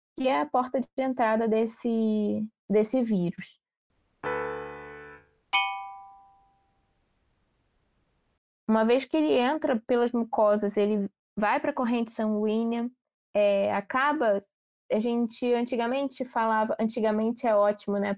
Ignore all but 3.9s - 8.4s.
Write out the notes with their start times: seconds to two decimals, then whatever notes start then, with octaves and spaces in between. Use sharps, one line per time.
4.23 D2 A4 B4
5.53 G5 B5 D6 C#7 D#7 G7